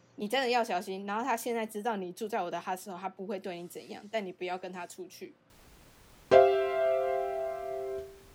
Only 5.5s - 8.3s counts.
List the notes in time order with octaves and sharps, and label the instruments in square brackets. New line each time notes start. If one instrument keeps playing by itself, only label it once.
[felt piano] G4 C5 E5 F5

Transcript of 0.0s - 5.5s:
你真的要小心，然后他现在知道你住在我的 hostel，他不会对你怎样，但你不要跟他出去。